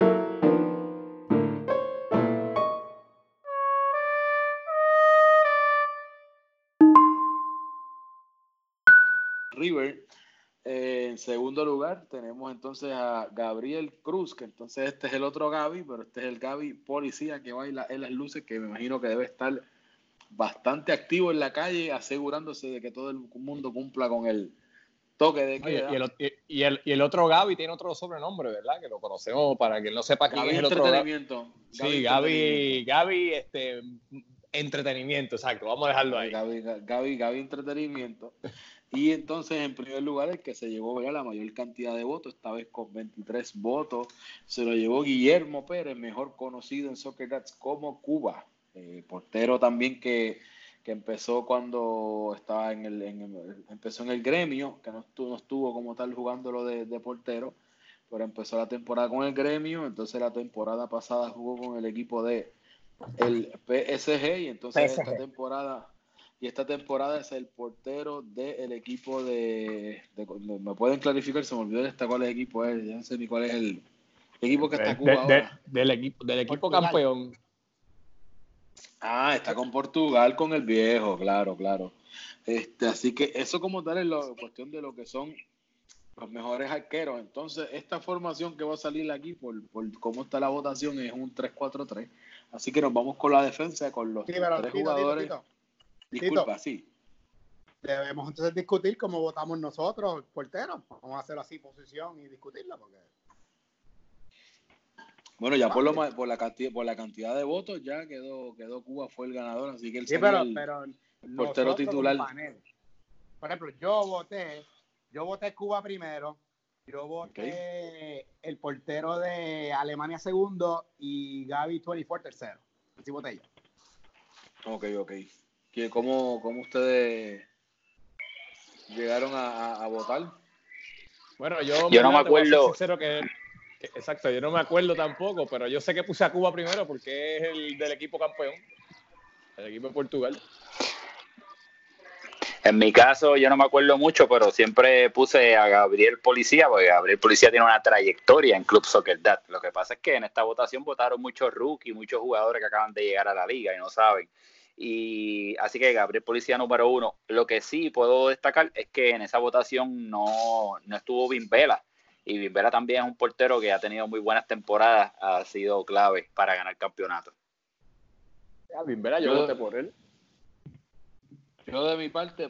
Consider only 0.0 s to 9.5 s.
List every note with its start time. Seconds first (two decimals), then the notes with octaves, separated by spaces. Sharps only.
0.01 F#3 A#3 E4 A4
0.42 D#3 F3 A#3 B3 D4
1.30 A2 D3 A#3
1.68 C5 C#5
2.11 A#2 A3 B3 E4 A4
2.56 D#5 C#6
3.47 C#5
3.93 D5
4.69 D#5
5.44 D5
6.81 D#4
6.95 C6
8.87 F#6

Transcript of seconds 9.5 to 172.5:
River en segundo lugar tenemos entonces a Gabriel Cruz, que entonces este es el otro Gaby, pero este es el Gaby policía que baila en las luces, que me imagino que debe estar bastante activo en la calle, asegurándose de que todo el mundo cumpla con el toque de queda. Y el, y, el, otro Gaby tiene otro sobrenombre, ¿verdad? Que lo conocemos para quien no sepa quién es el otro entretenimiento. Sí, Gaby, Gaby, este, entretenimiento, exacto, vamos a dejarlo ahí. Gaby, Gaby, Gaby entretenimiento. Y entonces, en primer lugar, el que se llevó la mayor cantidad de votos, esta vez con 23 votos, se lo llevó Guillermo Pérez, mejor conocido en Soccer Cats como Cuba, eh, portero también que, empezó cuando estaba en el, empezó en el gremio, que no estuvo, no estuvo como tal jugándolo de, de portero, pero empezó la temporada con el gremio, entonces la temporada pasada jugó con el equipo de el PSG y entonces esta temporada y esta temporada es el portero del equipo de, Me pueden clarificar, se me olvidó esta cuál es el equipo es, ya no sé ni cuál es el equipo que está Cuba ahora. del equipo, del equipo campeón. Ah, está con Portugal, con el viejo, claro, claro. Este, así que eso como tal es la cuestión de lo que son los mejores arqueros. Entonces, esta formación que va a salir aquí, por, por cómo está la votación, es un 3-4-3. Así que nos vamos con la defensa, con los tres jugadores. Disculpa, sí. Debemos entonces discutir cómo votamos nosotros, porteros. Vamos a hacer así posición y discutirla porque. Bueno, ya por, lo, por, la cantidad, por la cantidad de votos ya quedó, quedó Cuba fue el ganador, así que él sí, pero, pero portero titular. Por ejemplo, yo voté, yo voté Cuba primero, Yo voté el portero de Alemania segundo y Gaby 24 tercero. Así voté yo. Ok, ok. ¿Cómo, cómo ustedes llegaron a, votar? Bueno, yo, yo no me acuerdo. que, exacto, yo no me acuerdo tampoco, pero yo sé que puse a Cuba primero porque es el del equipo campeón, el equipo de Portugal. En mi caso, yo no me acuerdo mucho, pero siempre puse a Gabriel Policía, porque Gabriel Policía tiene una trayectoria en Club Soccer Dad. Lo que pasa es que en esta votación votaron muchos rookies, muchos jugadores que acaban de llegar a la liga y no saben. Y así que Gabriel Policía número uno. Lo que sí puedo destacar es que en esa votación no, no estuvo Bimbela. Y Bimbela también es un portero que ha tenido muy buenas temporadas, ha sido clave para ganar campeonato. Bimbela, yo voté por él. Yo de mi parte,